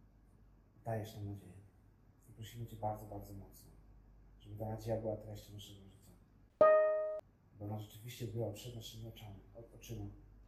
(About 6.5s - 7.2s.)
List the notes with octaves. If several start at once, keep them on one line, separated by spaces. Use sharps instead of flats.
D#5